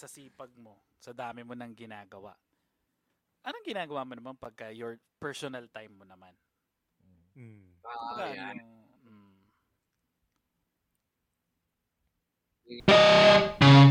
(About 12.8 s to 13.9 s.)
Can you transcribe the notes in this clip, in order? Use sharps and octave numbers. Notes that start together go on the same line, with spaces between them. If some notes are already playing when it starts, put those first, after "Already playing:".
G3 D#5
C#3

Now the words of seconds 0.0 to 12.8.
sa sipag mo, sa dami mo nang ginagawa, anong ginagawa mo naman pagka your personal time mo naman? Mm. Ah, Kumbaga, yan. ano, Yung